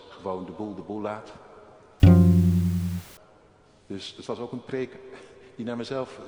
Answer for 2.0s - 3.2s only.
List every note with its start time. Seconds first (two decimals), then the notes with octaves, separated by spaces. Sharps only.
2.03 F#2 F3